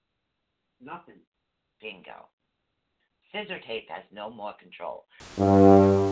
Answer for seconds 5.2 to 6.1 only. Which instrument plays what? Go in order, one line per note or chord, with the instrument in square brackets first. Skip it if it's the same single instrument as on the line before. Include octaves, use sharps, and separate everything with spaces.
[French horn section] G2